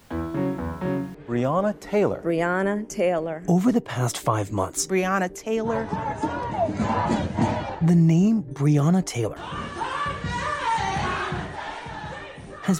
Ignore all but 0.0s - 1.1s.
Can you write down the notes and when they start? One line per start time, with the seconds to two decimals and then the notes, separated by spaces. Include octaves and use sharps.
0.10 E2 E4
0.34 C#3 F#3
0.58 E2
0.81 C#3 F#3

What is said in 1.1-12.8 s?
Breonna Taylor. Breonna Taylor. Over the past five months, Breonna Taylor. the name Breonna Taylor has